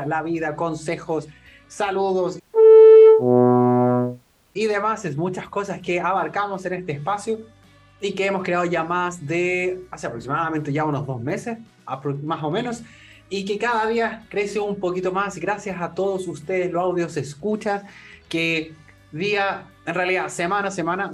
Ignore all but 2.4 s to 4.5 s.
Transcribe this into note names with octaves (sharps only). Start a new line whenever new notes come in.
A4
B2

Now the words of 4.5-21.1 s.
y demás. Es muchas cosas que abarcamos en este espacio y que hemos creado ya más de hace aproximadamente ya unos dos meses, más o menos y que cada día crece un poquito más gracias a todos ustedes, los audios escuchas, que día, en realidad semana a semana